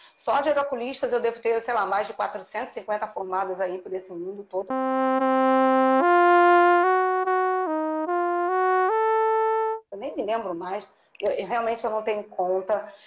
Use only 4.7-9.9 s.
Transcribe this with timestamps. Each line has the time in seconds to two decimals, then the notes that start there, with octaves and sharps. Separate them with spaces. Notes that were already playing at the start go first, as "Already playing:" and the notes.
Already playing: C4
5.20 C4
6.02 F4
6.83 F#4
7.26 F#4
7.67 D#4
8.07 F4
8.48 F#4
8.89 A4